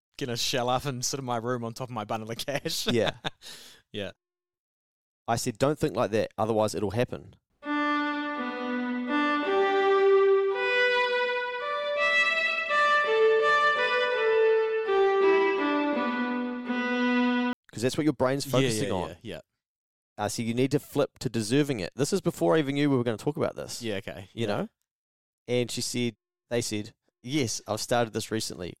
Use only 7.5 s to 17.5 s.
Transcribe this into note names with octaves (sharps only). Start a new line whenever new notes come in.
D4
B3
D4
G4
B4
D5
E5
D5
A4
D5
B4
A4
G4
E4
D4
B3
B3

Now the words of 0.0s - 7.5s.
gonna shell up and sit in my room on top of my bundle of cash. yeah. Yeah. I said, don't think like that, otherwise it'll happen.